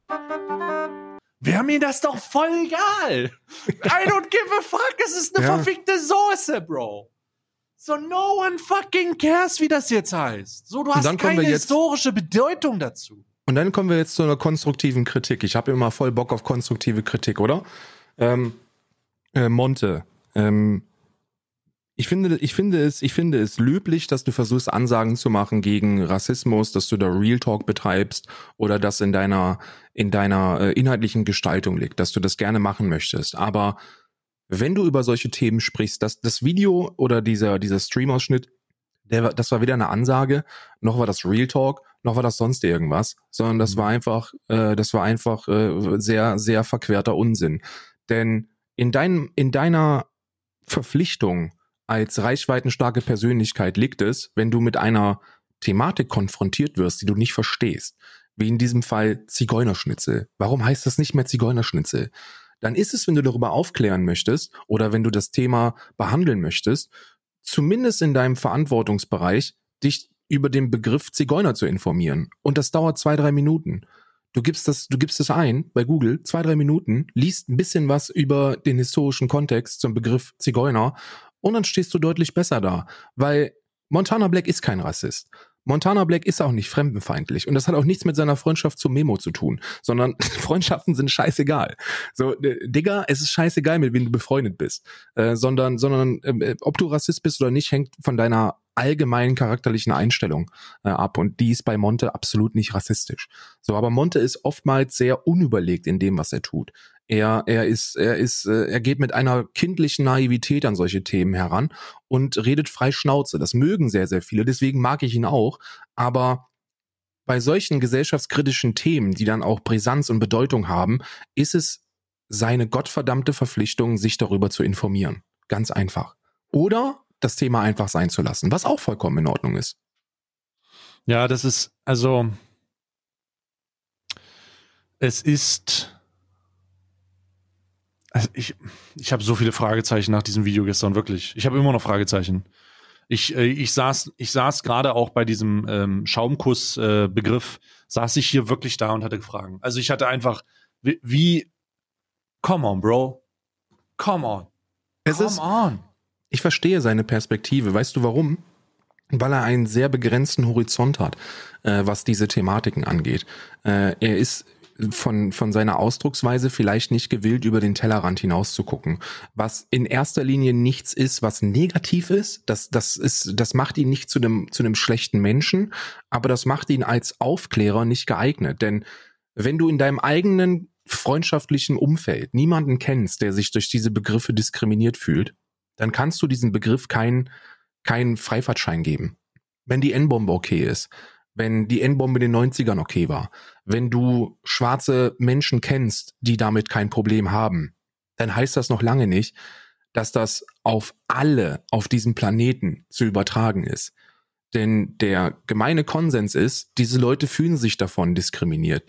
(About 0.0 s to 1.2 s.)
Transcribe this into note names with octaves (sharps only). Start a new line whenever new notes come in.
D4 D#4 G4
D#4 G4
G3 D4
F4
G3 D#4
D4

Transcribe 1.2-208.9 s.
wäre mir das doch voll egal. I don't give a fuck, es ist eine ja. verfickte Soße, Bro. So, no one fucking cares, wie das jetzt heißt. So, du hast keine historische Bedeutung dazu. Und dann kommen wir jetzt zu einer konstruktiven Kritik. Ich habe immer voll Bock auf konstruktive Kritik, oder? Ähm, äh, Monte, ähm, ich finde, ich finde es, ich finde es löblich, dass du versuchst, Ansagen zu machen gegen Rassismus, dass du da Real Talk betreibst oder das in deiner, in deiner äh, inhaltlichen Gestaltung liegt, dass du das gerne machen möchtest. Aber wenn du über solche Themen sprichst, dass das Video oder dieser, dieser Stream-Ausschnitt, der, das war weder eine Ansage, noch war das Real Talk, noch war das sonst irgendwas, sondern das war mhm. einfach, äh, das war einfach äh, sehr, sehr verquerter Unsinn. Denn in deinem, in deiner Verpflichtung als reichweitenstarke Persönlichkeit liegt es, wenn du mit einer Thematik konfrontiert wirst, die du nicht verstehst. Wie in diesem Fall Zigeunerschnitzel. Warum heißt das nicht mehr Zigeunerschnitzel? dann ist es, wenn du darüber aufklären möchtest oder wenn du das Thema behandeln möchtest, zumindest in deinem Verantwortungsbereich, dich über den Begriff Zigeuner zu informieren. Und das dauert zwei, drei Minuten. Du gibst das, du gibst es ein bei Google, zwei, drei Minuten, liest ein bisschen was über den historischen Kontext zum Begriff Zigeuner und dann stehst du deutlich besser da, weil Montana Black ist kein Rassist. Montana Black ist auch nicht fremdenfeindlich und das hat auch nichts mit seiner Freundschaft zu Memo zu tun, sondern Freundschaften sind scheißegal. So, Digga, es ist scheißegal, mit wem du befreundet bist, äh, sondern, sondern äh, ob du Rassist bist oder nicht, hängt von deiner allgemeinen charakterlichen Einstellung äh, ab und die ist bei Monte absolut nicht rassistisch. So, aber Monte ist oftmals sehr unüberlegt in dem, was er tut. Er, er ist, er ist, äh, er geht mit einer kindlichen Naivität an solche Themen heran und redet frei Schnauze. Das mögen sehr, sehr viele. Deswegen mag ich ihn auch. Aber bei solchen gesellschaftskritischen Themen, die dann auch Brisanz und Bedeutung haben, ist es seine gottverdammte Verpflichtung, sich darüber zu informieren. Ganz einfach. Oder das Thema einfach sein zu lassen, was auch vollkommen in Ordnung ist. Ja, das ist, also, es ist, also ich, ich habe so viele Fragezeichen nach diesem Video gestern, wirklich. Ich habe immer noch Fragezeichen. Ich, äh, ich saß, ich saß gerade auch bei diesem ähm, Schaumkuss-Begriff, äh, saß ich hier wirklich da und hatte Fragen. Also ich hatte einfach, wie, wie come on, Bro. Come on. Es come ist, on. Ich verstehe seine Perspektive. Weißt du warum? Weil er einen sehr begrenzten Horizont hat, äh, was diese Thematiken angeht. Äh, er ist von, von seiner Ausdrucksweise vielleicht nicht gewillt, über den Tellerrand hinaus zu gucken. Was in erster Linie nichts ist, was negativ ist. Das, das ist, das macht ihn nicht zu einem, zu einem schlechten Menschen, aber das macht ihn als Aufklärer nicht geeignet. Denn wenn du in deinem eigenen freundschaftlichen Umfeld niemanden kennst, der sich durch diese Begriffe diskriminiert fühlt, dann kannst du diesem Begriff keinen keinen Freifahrtschein geben. Wenn die N-Bombe okay ist, wenn die N-Bombe in den 90ern okay war, wenn du schwarze Menschen kennst, die damit kein Problem haben, dann heißt das noch lange nicht, dass das auf alle auf diesem Planeten zu übertragen ist. Denn der gemeine Konsens ist, diese Leute fühlen sich davon diskriminiert.